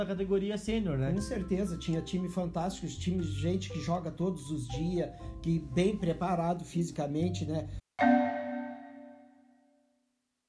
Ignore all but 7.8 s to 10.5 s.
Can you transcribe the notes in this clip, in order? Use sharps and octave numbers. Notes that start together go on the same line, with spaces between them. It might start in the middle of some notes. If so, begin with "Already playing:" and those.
B3 C#4 D5 F5 F#5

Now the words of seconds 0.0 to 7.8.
categoria sênior, né? Com certeza, tinha time fantástico, time de gente que joga todos os dias, que bem preparado fisicamente, né?